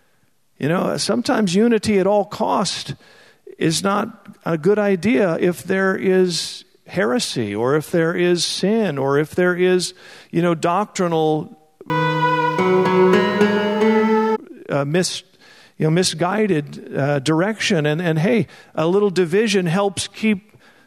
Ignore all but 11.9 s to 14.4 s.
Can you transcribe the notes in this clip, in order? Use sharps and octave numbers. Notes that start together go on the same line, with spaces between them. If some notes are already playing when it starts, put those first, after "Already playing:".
Already playing: D#3 B4
F#3 B4
F#3
G#3
G#3 A4
A3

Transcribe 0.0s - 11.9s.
You know, sometimes unity at all cost is not a good idea if there is heresy or if there is sin or if there is, you know, doctrinal